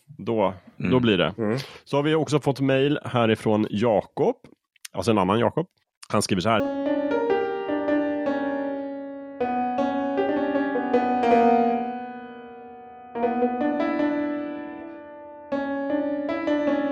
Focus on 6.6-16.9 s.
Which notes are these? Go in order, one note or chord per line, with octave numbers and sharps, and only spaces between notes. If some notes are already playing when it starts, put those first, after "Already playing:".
Already playing: C#4
D4
A#4
G4
D4
D4
C#4
B3
C#4
G4
D4
C#4
C#4
B3
B3
A#3
B3
A#3
B3
B3
D4
E4
D4
C#4
D4
E4
D4
C#4